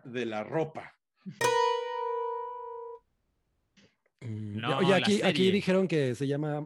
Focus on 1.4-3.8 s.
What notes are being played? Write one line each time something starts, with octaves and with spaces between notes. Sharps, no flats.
A#4 B4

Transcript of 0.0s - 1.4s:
de la ropa.